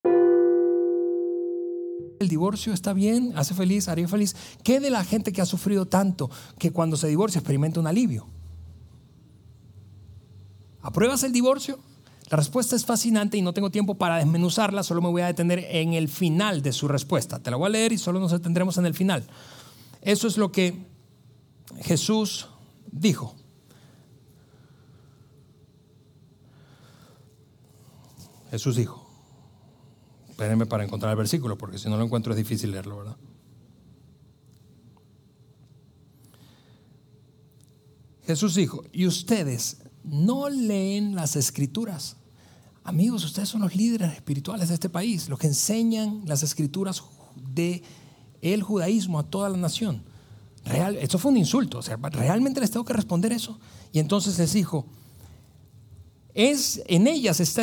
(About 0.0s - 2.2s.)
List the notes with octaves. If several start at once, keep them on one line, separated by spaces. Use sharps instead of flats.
F4 G4 B4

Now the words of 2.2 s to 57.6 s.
el divorcio está bien, hace feliz, haría feliz? ¿Qué de la gente que ha sufrido tanto que cuando se divorcia experimenta un alivio? ¿Apruebas el divorcio? La respuesta es fascinante y no tengo tiempo para desmenuzarla, solo me voy a detener en el final de su respuesta. Te la voy a leer y solo nos detendremos en el final. Eso es lo que Jesús dijo. Jesús dijo. Espérenme para encontrar el versículo, porque si no lo encuentro es difícil leerlo, ¿verdad? Jesús dijo, y ustedes no leen las escrituras. Amigos, ustedes son los líderes espirituales de este país, los que enseñan las escrituras de el judaísmo a toda la nación. Real, esto fue un insulto, o sea, realmente les tengo que responder eso. Y entonces les dijo, es en ellas está